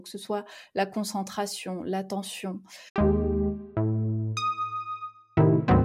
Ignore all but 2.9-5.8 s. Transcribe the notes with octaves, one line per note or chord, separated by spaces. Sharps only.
D#2 G#3 G4
A2
D#6
A2 C3 D#3 E4
D2 G#2 D#3 F#3 B3 C4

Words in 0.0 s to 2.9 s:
que ce soit la concentration, l'attention,